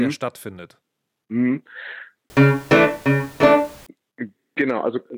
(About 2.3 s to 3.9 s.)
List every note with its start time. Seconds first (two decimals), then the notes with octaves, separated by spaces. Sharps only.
2.37 C#3
2.71 E3 A3 D4
3.06 C#3
3.40 E3 A3 D4